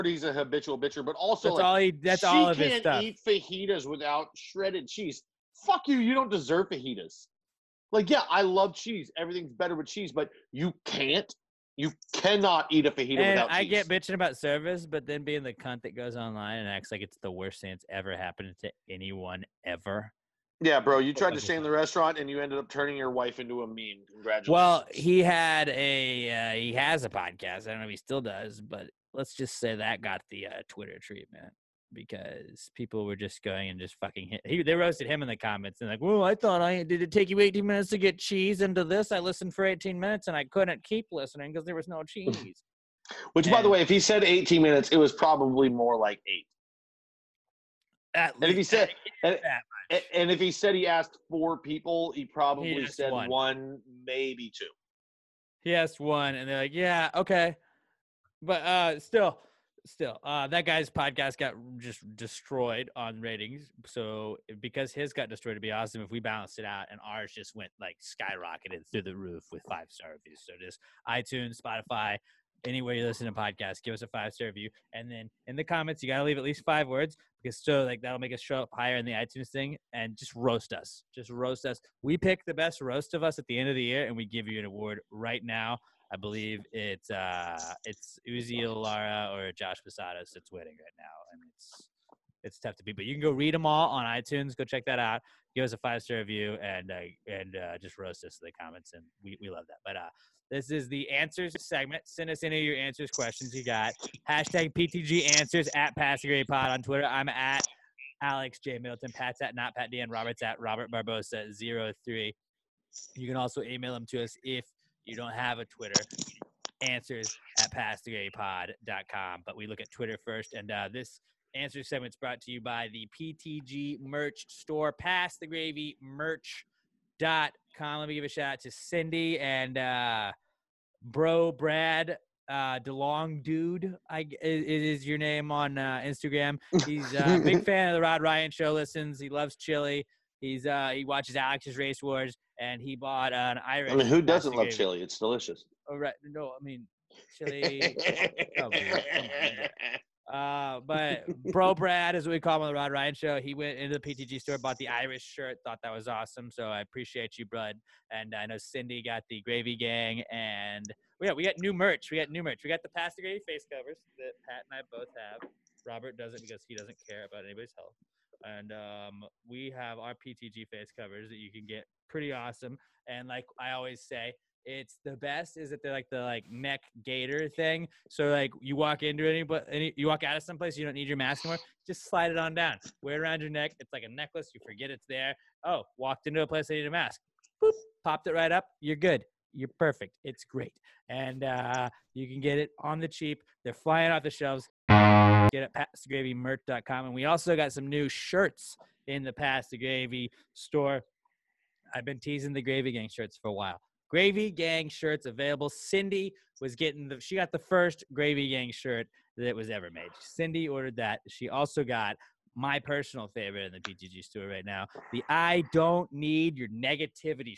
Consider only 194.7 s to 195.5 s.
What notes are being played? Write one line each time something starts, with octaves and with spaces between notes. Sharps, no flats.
G#2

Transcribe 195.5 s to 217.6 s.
Get it at passthegravymerch.com. And we also got some new shirts in the Pass the Gravy store. I've been teasing the Gravy Gang shirts for a while. Gravy Gang shirts available. Cindy was getting the she got the first Gravy Gang shirt that was ever made. Cindy ordered that. She also got my personal favorite in the PTG store right now, the I don't need your negativity